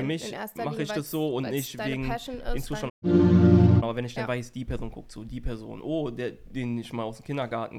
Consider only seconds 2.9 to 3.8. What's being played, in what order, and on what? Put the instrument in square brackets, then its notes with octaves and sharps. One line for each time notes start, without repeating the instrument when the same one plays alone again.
[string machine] F#2 A#2 F3 D4 F4